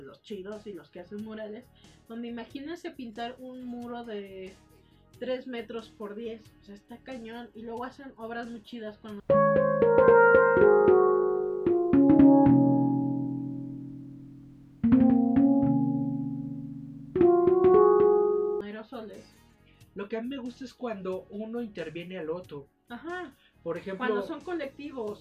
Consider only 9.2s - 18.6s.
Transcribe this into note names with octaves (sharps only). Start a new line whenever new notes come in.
D#3 G#3 C#5
C5
A#4
C5
A#4
C5
F#4
G#4
F#4
F4
C#4
D#4
C#4
C3 F3 A#3 C#4
A#3
C4
A#3
C4
C#4
C3 D#3 A#3
F#4
F4
F#4
F#4
G#4
G#4